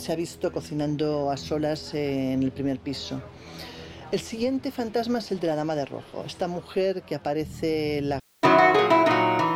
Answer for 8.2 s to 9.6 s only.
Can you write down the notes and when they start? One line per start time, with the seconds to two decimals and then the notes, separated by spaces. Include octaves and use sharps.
8.43 F#2 D#3 F#3 E4
8.58 F#4
8.74 A#2 F#3 G#4
8.90 E4
9.06 A#2 F#3 D#4
9.39 E3